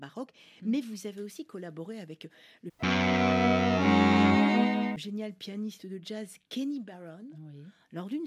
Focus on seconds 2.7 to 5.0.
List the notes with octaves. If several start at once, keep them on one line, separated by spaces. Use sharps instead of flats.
F#2 B3 E5
G#3 C#4 D#4 F#4
B3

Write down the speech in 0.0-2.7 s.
baroque, mm. mais vous avez aussi collaboré avec le